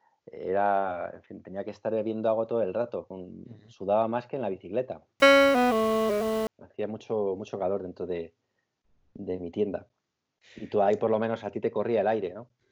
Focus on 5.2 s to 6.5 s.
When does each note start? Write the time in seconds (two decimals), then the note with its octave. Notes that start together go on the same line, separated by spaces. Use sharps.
5.22 C#4
5.55 B3
5.72 A3
6.10 G#3
6.22 A3